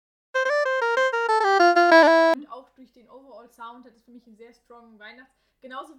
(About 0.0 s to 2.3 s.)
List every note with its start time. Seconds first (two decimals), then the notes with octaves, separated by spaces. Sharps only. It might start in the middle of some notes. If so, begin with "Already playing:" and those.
0.35 C5
0.46 C5
0.50 D5
0.65 C5
0.82 A#4
0.97 C5
1.13 A#4
1.29 A4
1.40 A4
1.44 G4
1.60 F4
1.76 F4
1.91 E4
2.03 D4
2.07 E4